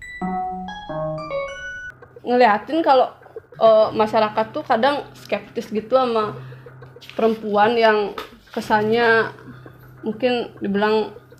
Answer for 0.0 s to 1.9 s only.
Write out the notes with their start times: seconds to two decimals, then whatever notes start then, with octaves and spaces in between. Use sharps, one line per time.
0.02 B6
0.22 F#3
0.68 G#5
0.89 D#3
1.18 D6
1.31 C#5
1.48 F#6